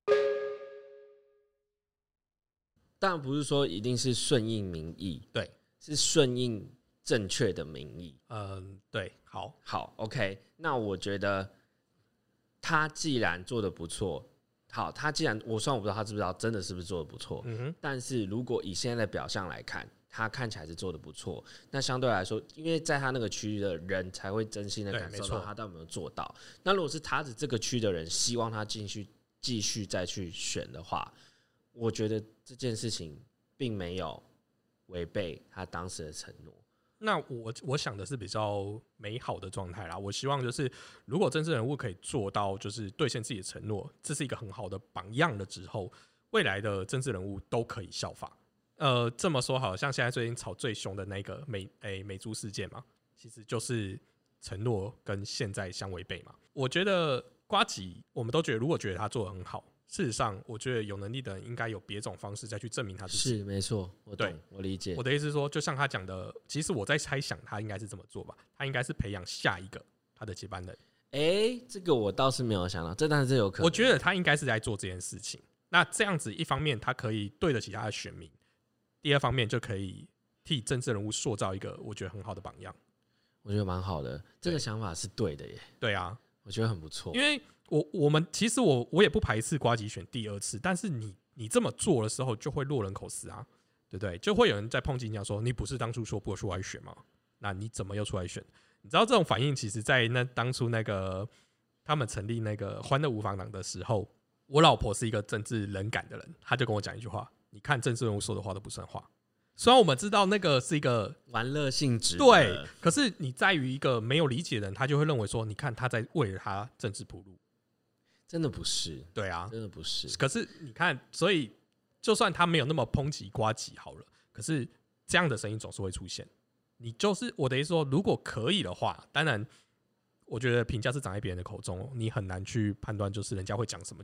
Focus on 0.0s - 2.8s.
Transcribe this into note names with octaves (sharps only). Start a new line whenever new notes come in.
G#4 C#5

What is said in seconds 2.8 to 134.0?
当然不是说一定是顺应民意，对，是顺应正确的民意。嗯，对，好，好，OK，那我觉得 他既然做的不错，好，他既然我虽然我不知道他知不知道真的是不是做的不错，嗯哼，但是如果以现在的表象来看，他看起来是做的不错，那相对来说，因为在他那个区域的人才会真心的感受到他到底有没有做到。那如果是他的这个区的人希望他继续继续再去选的话，我觉得这件事情并没有违背他当时的承诺。那我我想的是比较美好的状态啦。我希望就是，如果政治人物可以做到就是兑现自己的承诺，这是一个很好的榜样了之后，未来的政治人物都可以效仿。呃，这么说好，像现在最近吵最凶的那个美诶、美猪事件嘛，其实就是承诺跟现在相违背嘛。我觉得瓜吉，我们都觉得如果觉得他做的很好，事实上，我觉得有能力的人应该有别种方式再去证明他自己。是没错，我对懂，我理解我。的意思是说，就像他讲的，其实我在猜想他应该是这么做吧，他应该是培养下一个他的接班人。哎、这个我倒是没有想到，这当然是有可能。我觉得他应该是在做这件事情。那这样子，一方面他可以对得起他的选民，第二方面就可以替政治人物塑造一个我觉得很好的榜样。我觉得蛮好的，这个想法是对的耶，对啊，我觉得很不错因。为我我们其实我我也不排斥瓜吉选第二次，但是你你这么做的时候，就会落人口实啊，对不对？就会有人在抨击你讲说，你不是当初说不出来选吗？那你怎么又出来选？你知道这种反应，其实在那当初那个他们成立那个欢乐无防党的时候，我老婆是一个政治冷感的人，她就跟我讲一句话：你看政治人物说的话都不算话。虽然我们知道那个是一个玩乐性质，对，可是你在于一个没有理解的人，他就会认为说，你看他在为了他政治铺路。真的不是，对啊，真的不是。可是你看，所以就算他没有那么抨击瓜吉好了，可是这样的声音总是会出现。你就是我的意思说，如果可以的话，当然，我觉得评价是长在别人的口中哦，你很难去判断，就是人家会讲什么。